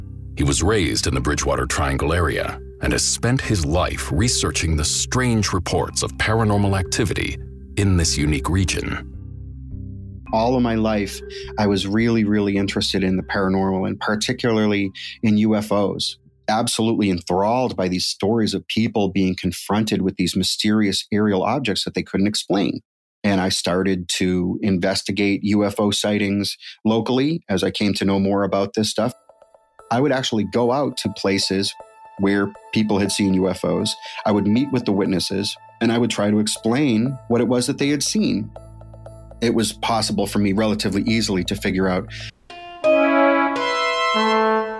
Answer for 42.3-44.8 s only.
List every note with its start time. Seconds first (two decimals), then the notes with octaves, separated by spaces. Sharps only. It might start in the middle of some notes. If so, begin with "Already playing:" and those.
42.50 F4
42.84 C#4 E4 D#5
43.56 B4 E5 C6
44.15 A3